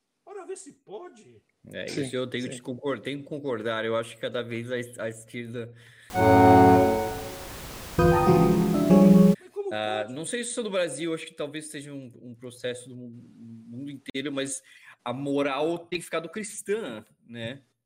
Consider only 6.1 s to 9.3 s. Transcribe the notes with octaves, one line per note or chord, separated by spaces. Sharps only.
F#2 A2 F#3 F#5
G1 E2 F4 B4 D#6 G6
G5 A5 A#5 D#6
C#3 E3 F3 G#3 F4 F#4
D4 E5
F3 G3 G#4 C#5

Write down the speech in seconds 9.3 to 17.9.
Ah, não sei se só no Brasil, acho que talvez seja um, um processo do mundo inteiro, mas a moral tem ficado cristã, né?